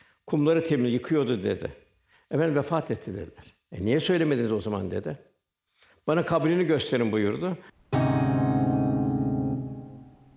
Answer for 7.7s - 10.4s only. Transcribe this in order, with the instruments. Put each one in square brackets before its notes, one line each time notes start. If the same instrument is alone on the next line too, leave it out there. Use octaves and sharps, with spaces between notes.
[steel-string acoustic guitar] D2 G#2 C3 C#4 D#4 F#5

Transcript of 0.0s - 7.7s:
Kumları temiz yıkıyordu dedi. Efendim vefat etti dediler. E niye söylemediniz o zaman dedi. Bana kabrini gösterin buyurdu.